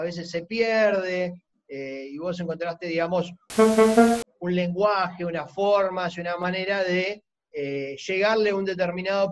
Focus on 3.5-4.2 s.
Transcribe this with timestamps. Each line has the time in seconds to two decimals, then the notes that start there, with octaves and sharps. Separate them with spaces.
3.58 A3
3.77 A3
3.97 A#3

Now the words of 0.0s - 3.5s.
veces se pierde, y vos encontraste, digamos,